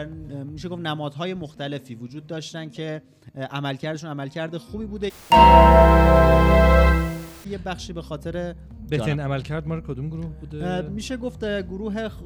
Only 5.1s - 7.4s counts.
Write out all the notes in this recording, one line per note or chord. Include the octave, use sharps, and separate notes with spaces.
C2 E3 F#3 A3 C5 E5 A#5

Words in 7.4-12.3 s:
یه بخشی به خاطر بهترین عمل کرد ما کدوم گروه بوده؟ میشه گفت گروه